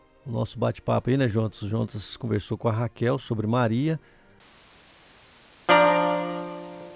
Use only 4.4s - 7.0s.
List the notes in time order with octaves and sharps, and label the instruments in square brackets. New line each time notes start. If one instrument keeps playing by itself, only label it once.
[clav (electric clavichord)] F3 D4 D5 A#5